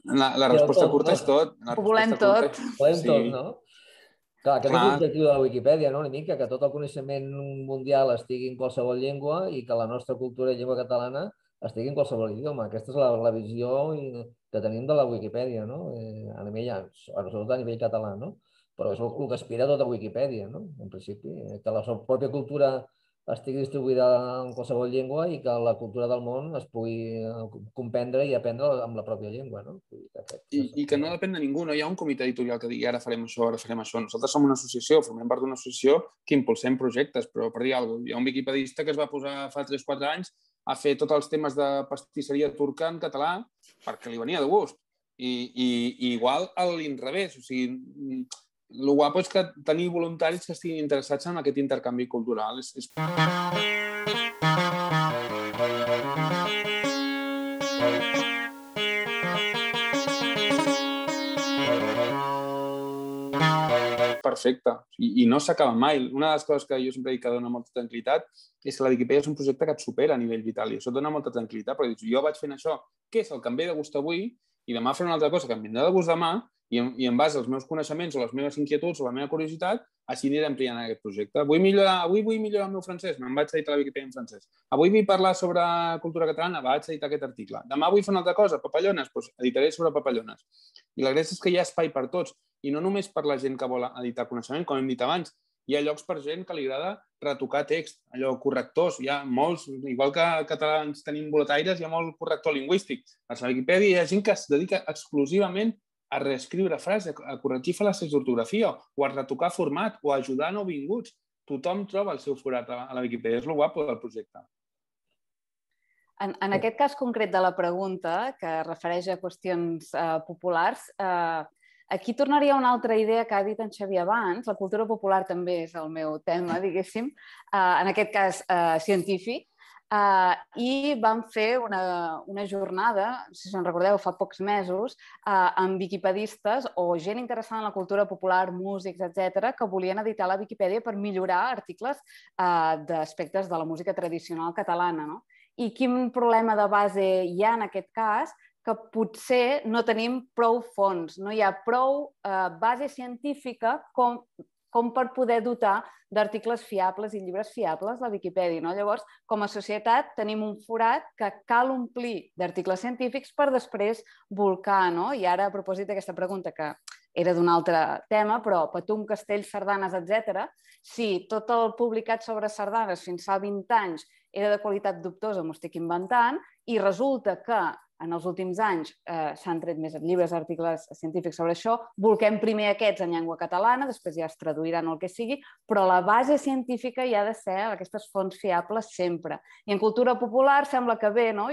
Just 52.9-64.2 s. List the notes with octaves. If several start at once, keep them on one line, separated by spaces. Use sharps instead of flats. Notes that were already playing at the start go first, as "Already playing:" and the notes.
D#3
F3
D#3
F3
F3
G#3
G#3
A#3
D#3
F3
F3
D#3
A#2
G#2
G#2
A#2
A#2
C#3
D#3
F3
G#3
G#3
C#4
C#4
A#2
A#3
C#4
A#3
G#3
A#3
F3
G#3
A#3
A#3
C#4
C#4
A#3
G#3
C#4
D#4
C#4
D#4
C#4
C#3
A#2
G#2
A#2
C#3
C#3
D#3
A#2
A#2